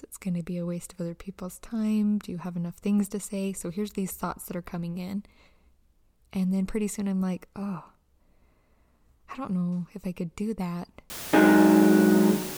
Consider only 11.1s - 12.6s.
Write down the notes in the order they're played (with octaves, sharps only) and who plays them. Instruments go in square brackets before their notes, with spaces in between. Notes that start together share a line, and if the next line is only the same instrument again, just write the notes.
[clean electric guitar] D#3 F#3 G#3 D4 D#4 G#4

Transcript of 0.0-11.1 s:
It's going to be a waste of other people's time. Do you have enough things to say? So here's these thoughts that are coming in. And then pretty soon I'm like, oh, I don't know if I could do that.